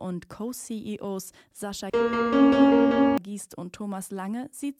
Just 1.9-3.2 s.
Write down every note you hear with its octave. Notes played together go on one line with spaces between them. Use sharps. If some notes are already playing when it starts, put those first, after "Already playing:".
A#3
A#3
C#4
C#4
A#3
C#4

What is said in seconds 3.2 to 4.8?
Giest und Thomas Lange sieht